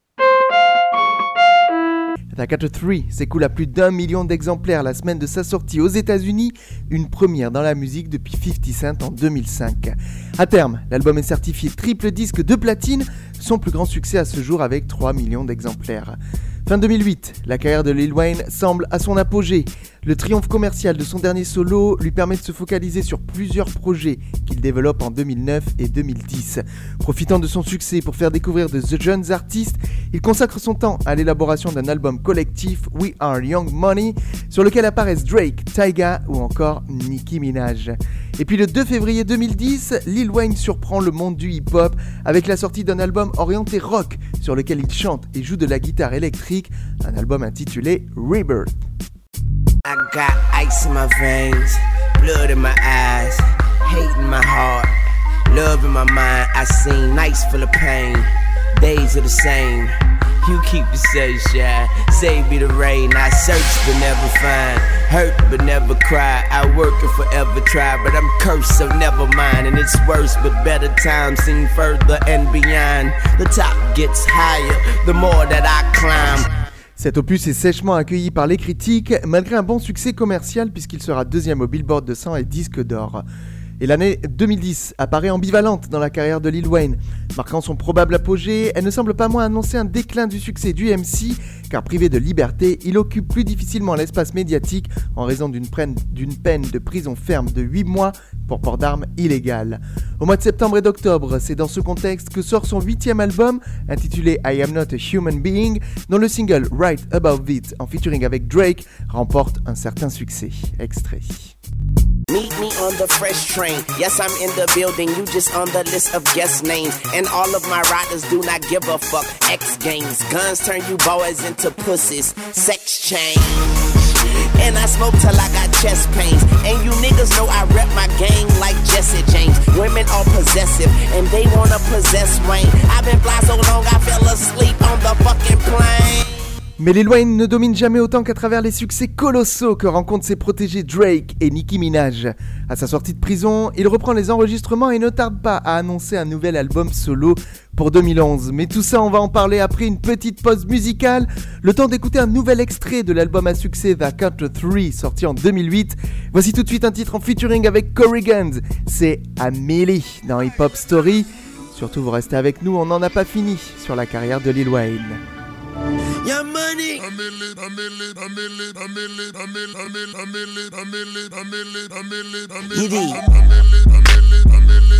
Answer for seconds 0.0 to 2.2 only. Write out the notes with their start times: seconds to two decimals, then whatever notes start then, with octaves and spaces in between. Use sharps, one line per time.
0.19 C5
0.51 F5
0.93 C#6
1.36 F5
1.71 E4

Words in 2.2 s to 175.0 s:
The Carter 3 s'écoule à plus d'un million d'exemplaires la semaine de sa sortie aux États-Unis, une première dans la musique depuis 50 Cent en 2005. À terme, l'album est certifié triple disque de platine, son plus grand succès à ce jour avec 3 millions d'exemplaires. Fin 2008, la carrière de Lil Wayne semble à son apogée. Le triomphe commercial de son dernier solo lui permet de se focaliser sur plusieurs projets qu'il développe en 2009 et 2010. Profitant de son succès pour faire découvrir de jeunes artistes, il consacre son temps à l'élaboration d'un album collectif We Are Young Money sur lequel apparaissent Drake, Tyga ou encore Nicki Minaj. Et puis le 2 février 2010, Lil Wayne surprend le monde du hip-hop avec la sortie d'un album orienté rock sur lequel il chante et joue de la guitare électrique, un album intitulé Rebirth. I got ice in my veins, blood in my eyes, hate in my heart, love in my mind. I seen nights full of pain, days are the same. You keep the sunshine, save me the rain. I search but never find, hurt but never cry. I work and forever try, but I'm cursed, so never mind. And it's worse, but better times seem further and beyond. The top gets higher, the more that I climb. Cet opus est sèchement accueilli par les critiques, malgré un bon succès commercial puisqu'il sera deuxième au Billboard 200 et disque d'or. Et l'année 2010 apparaît ambivalente dans la carrière de Lil Wayne. Marquant son probable apogée, elle ne semble pas moins annoncer un déclin du succès du MC, car privé de liberté, il occupe plus difficilement l'espace médiatique en raison d'une peine, de prison ferme de 8 mois pour port d'armes illégales. Au mois de septembre et d'octobre, c'est dans ce contexte que sort son huitième album, intitulé I Am Not a Human Being, dont le single Right Above It, en featuring avec Drake, remporte un certain succès. Extrait. Meet me on the fresh train. Yes, I'm in the building. You just on the list of guest names. And all of my riders do not give a fuck. X games. Guns turn you boys into pussies. Sex change. And I smoke till I got chest pains. And you niggas know I rep my gang like Jesse James. Women are possessive and they wanna possess Wayne. I've been fly so long I fell asleep on the fucking plane. Mais Lil Wayne ne domine jamais autant qu'à travers les succès colossaux que rencontrent ses protégés Drake et Nicki Minaj. À sa sortie de prison, il reprend les enregistrements et ne tarde pas à annoncer un nouvel album solo pour 2011. Mais tout ça, on va en parler après une petite pause musicale. Le temps d'écouter un nouvel extrait de l'album à succès The Country 3 sorti en 2008. Voici tout de suite un titre en featuring avec Corrigans. C'est Amélie dans Hip Hop Story. Surtout, vous restez avec nous, on n'en a pas fini sur la carrière de Lil Wayne. Ja, Money. Yidi.